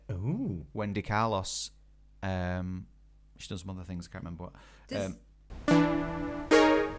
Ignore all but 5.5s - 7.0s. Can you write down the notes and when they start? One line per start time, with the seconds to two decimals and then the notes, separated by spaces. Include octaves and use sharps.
5.68 E3 D4
6.51 D#4 G#4 A#4 C#5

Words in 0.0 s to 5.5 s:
Ooh. Wendy Carlos. Um, she does some other things. I can't remember what. Does- Um,